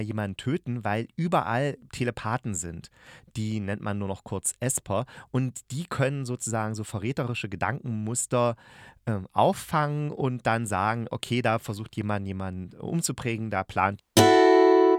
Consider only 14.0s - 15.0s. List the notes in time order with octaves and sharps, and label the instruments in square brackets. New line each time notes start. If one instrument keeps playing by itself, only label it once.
[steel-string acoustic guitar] E4 F#4 A4